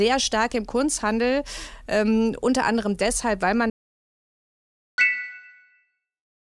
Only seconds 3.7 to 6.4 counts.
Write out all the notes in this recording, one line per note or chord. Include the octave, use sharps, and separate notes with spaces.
F#6 B6 C#7 E7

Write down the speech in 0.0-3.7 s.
sehr stark im Kunsthandel, ähm, unter anderem deshalb, weil man